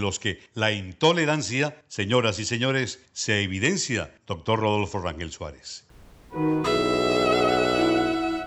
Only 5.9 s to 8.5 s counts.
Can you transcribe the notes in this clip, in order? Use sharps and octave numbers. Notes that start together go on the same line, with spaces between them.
D#3 F#4 B4
B1 E3 G#4 E5
F#5
E4